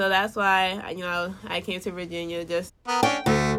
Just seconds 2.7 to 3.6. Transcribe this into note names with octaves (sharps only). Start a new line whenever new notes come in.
B3 A#4
C#4 D4 G5
D2 A3